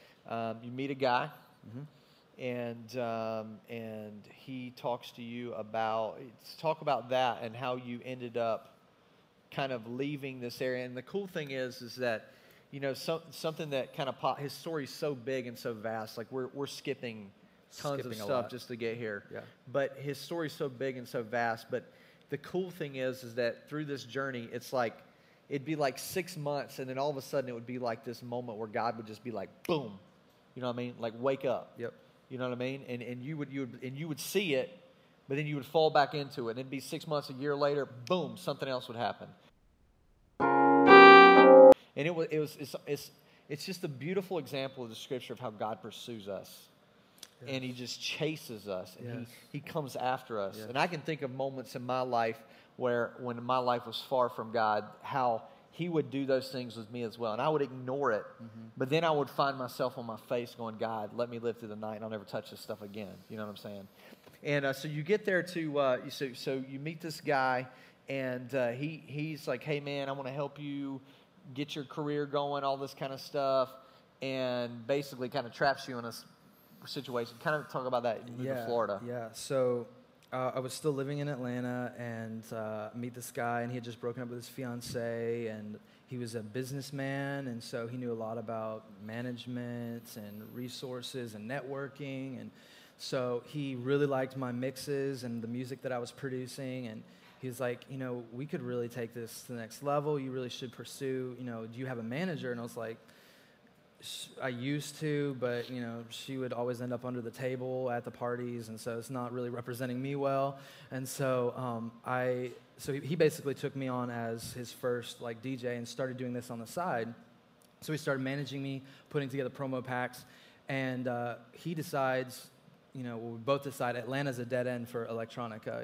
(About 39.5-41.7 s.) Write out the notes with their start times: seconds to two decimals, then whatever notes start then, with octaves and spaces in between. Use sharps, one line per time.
40.40 C#3 F4 A#4
40.87 F#3 B3 G4
41.35 C4 C#4 D#4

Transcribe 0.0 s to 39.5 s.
Um, you meet a guy, mm-hmm. And um, and he talks to you about talk about that and how you ended up kind of leaving this area. And the cool thing is, is that you know so, something that kind of pop, his story's so big and so vast. Like we're we're skipping tons skipping of stuff just to get here. Yeah. But his story's so big and so vast. But the cool thing is, is that through this journey, it's like it'd be like six months, and then all of a sudden it would be like this moment where God would just be like, boom, you know what I mean? Like wake up. Yep. You know what I mean? And and you would you would and you would see it, but then you would fall back into it. And it'd be six months, a year later, boom, something else would happen.